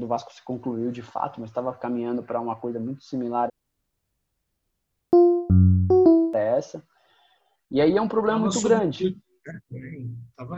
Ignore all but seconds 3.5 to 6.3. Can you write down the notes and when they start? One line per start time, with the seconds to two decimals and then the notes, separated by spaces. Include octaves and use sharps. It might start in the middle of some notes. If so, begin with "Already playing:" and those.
5.13 F4
5.50 F#2
5.90 F#4
6.06 E4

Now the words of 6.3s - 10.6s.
a essa. E aí é um problema muito grande. Estava